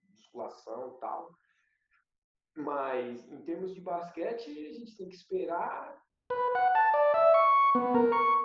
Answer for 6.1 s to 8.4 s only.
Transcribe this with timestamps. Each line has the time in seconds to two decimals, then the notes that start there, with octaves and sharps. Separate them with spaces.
6.30 B4
6.55 F#5
6.75 A5
6.94 D5
7.14 E5
7.34 C#6
7.75 B3
7.95 A#4
8.12 C#6